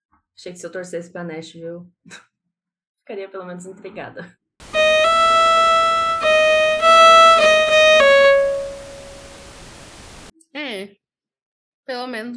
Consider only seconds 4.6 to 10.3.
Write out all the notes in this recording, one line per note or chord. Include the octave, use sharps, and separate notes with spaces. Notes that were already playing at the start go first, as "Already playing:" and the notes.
D#5
E5
D#5
E5
D#5
D#5
C#5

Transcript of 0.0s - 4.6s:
achei que se eu torcesse para Nashville, ficaria pelo menos intrigada.